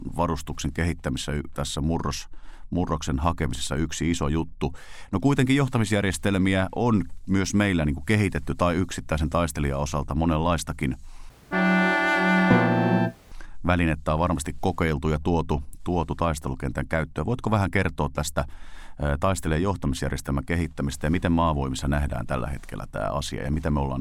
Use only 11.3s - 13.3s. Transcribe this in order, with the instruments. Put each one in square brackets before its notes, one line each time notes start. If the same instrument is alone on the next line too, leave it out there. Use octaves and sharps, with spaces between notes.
[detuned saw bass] F#3 [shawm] D4 [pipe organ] E4 G5 A5
[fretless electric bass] A#2 F3 B3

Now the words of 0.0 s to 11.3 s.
varustuksen kehittämisessä tässä murros, murroksen hakemisessa yksi iso juttu. No kuitenkin johtamisjärjestelmiä on myös meillä niin kuin kehitetty tai yksittäisen taistelijan osalta monenlaistakin